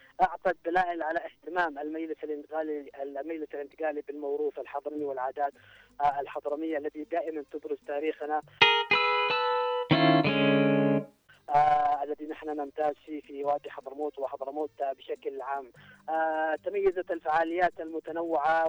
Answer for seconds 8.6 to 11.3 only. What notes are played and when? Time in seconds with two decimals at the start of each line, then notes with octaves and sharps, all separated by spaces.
8.62 G#4 A#4
8.91 G#4 B4 E6
9.30 B4 A5 E6
9.91 D#3 C#4 E4 F4
10.24 D3 G#3 C#4